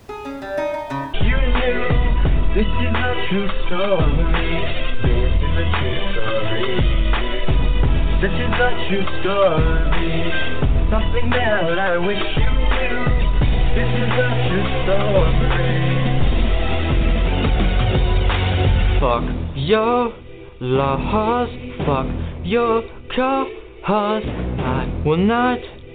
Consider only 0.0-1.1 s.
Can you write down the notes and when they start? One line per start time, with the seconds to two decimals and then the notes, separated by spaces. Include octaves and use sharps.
0.09 G#4
0.25 C#4
0.42 G3
0.58 D#4
0.74 D#4
0.90 C#3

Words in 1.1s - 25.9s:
you knew. This is a true story. This is a true story. This is a true story, something that I wish you knew. This is a true story. Fuck your laws, fuck your cause. I will not